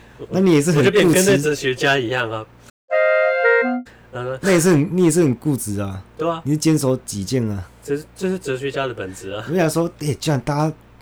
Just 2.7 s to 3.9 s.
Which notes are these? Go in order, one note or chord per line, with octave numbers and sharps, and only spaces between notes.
C5 D#5 F5
A#4
B3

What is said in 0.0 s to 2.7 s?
那你也是很固执，跟那哲学家一样啊。